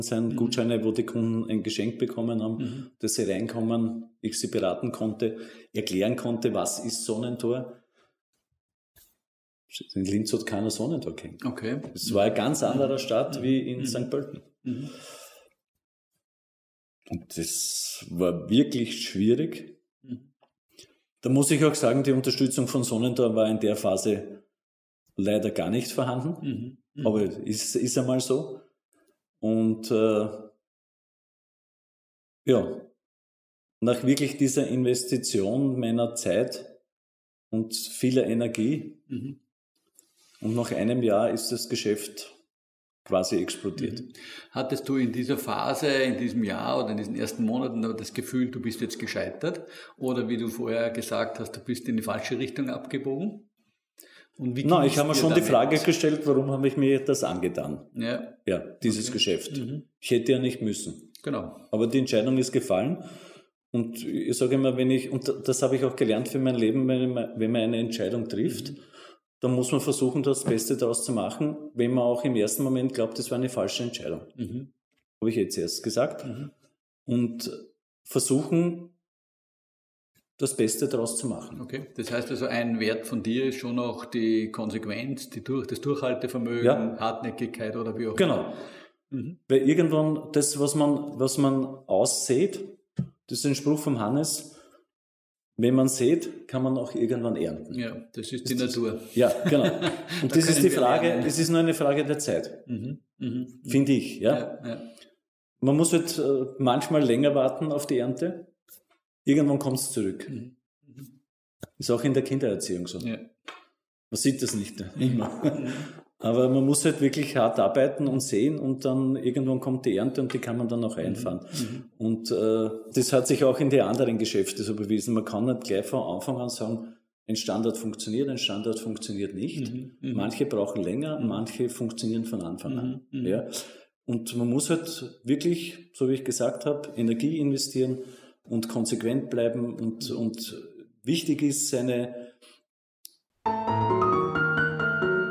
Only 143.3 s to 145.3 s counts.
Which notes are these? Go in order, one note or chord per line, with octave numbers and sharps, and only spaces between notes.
A3 A5
A2 A#5
A#5
F#3 C6
D#6
D#3 C#6
D#3 F6
D#3 F#6
A3 F6
F#3 F6